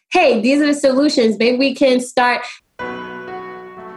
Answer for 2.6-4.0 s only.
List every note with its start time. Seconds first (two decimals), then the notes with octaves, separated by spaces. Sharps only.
2.79 B1 B2 F#3 B4
3.28 F#4
3.77 F#3 A3